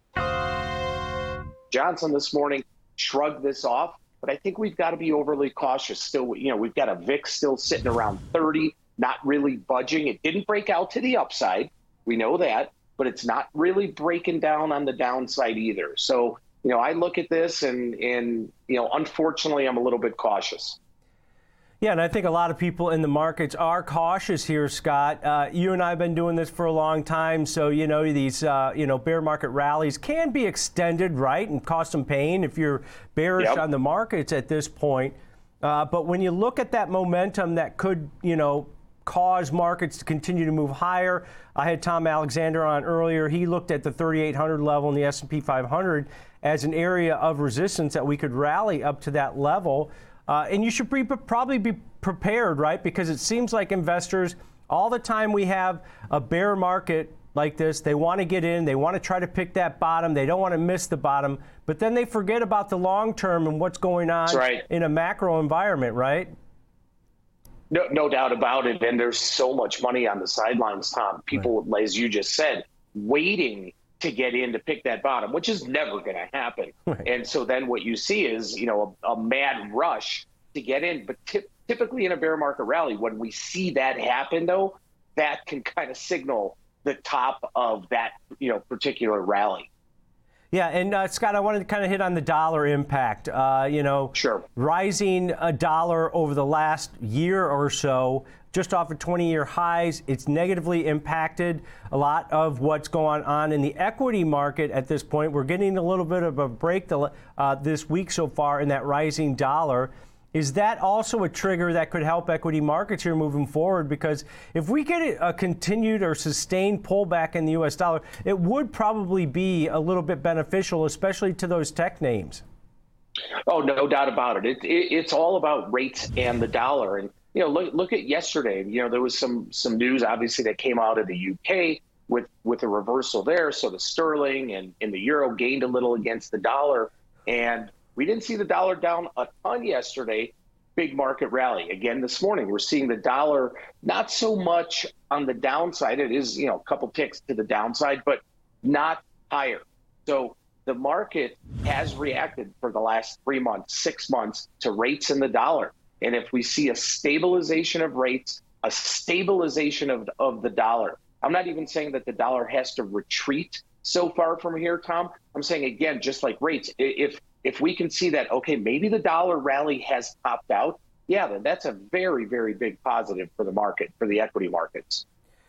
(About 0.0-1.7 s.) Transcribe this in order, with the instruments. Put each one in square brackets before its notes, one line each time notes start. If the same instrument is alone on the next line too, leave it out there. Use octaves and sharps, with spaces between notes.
[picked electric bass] F1 D2 [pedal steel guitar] F#4 F5 D#6 [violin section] C5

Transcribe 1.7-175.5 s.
Johnson this morning, shrug this off. But I think we've got to be overly cautious. Still, you know, we've got a VIX still sitting around 30, not really budging. It didn't break out to the upside. We know that, but it's not really breaking down on the downside either. So, you know, I look at this and and you know, unfortunately, I'm a little bit cautious. Yeah, and I think a lot of people in the markets are cautious here, Scott. Uh, you and I have been doing this for a long time, so you know these uh, you know bear market rallies can be extended, right, and cause some pain if you're bearish yep. on the markets at this point. Uh, but when you look at that momentum that could you know cause markets to continue to move higher, I had Tom Alexander on earlier. He looked at the 3,800 level in the S&P 500 as an area of resistance that we could rally up to that level. Uh, and you should be, probably be prepared, right? Because it seems like investors, all the time we have a bear market like this, they want to get in, they want to try to pick that bottom, they don't want to miss the bottom, but then they forget about the long term and what's going on right. in a macro environment, right? No, no doubt about it. And there's so much money on the sidelines, Tom. People, right. as you just said, waiting to get in to pick that bottom, which is never going to happen. Right. And so then what you see is, you know, a, a mad rush to get in. But t- typically in a bear market rally, when we see that happen, though, that can kind of signal the top of that, you know, particular rally. Yeah, and uh, Scott, I wanted to kind of hit on the dollar impact. Uh, you know, sure. rising a dollar over the last year or so, just off of 20-year highs. It's negatively impacted a lot of what's going on in the equity market at this point. We're getting a little bit of a break the, uh, this week so far in that rising dollar. Is that also a trigger that could help equity markets here moving forward? Because if we get a continued or sustained pullback in the US dollar, it would probably be a little bit beneficial, especially to those tech names. Oh, no doubt about it. it, it it's all about rates and the dollar. And, you know, look, look at yesterday. You know, there was some some news, obviously, that came out of the UK with, with a reversal there. So the sterling and, and the euro gained a little against the dollar. And we didn't see the dollar down a ton yesterday. Big market rally again this morning. We're seeing the dollar not so much on the downside. It is, you know, a couple ticks to the downside, but not higher. So the market has reacted for the last three months, six months to rates in the dollar. And if we see a stabilization of rates, a stabilization of, of the dollar, I'm not even saying that the dollar has to retreat so far from here, Tom. I'm saying again, just like rates, if if we can see that, okay, maybe the dollar rally has topped out, yeah, then that's a very, very big positive for the market, for the equity markets.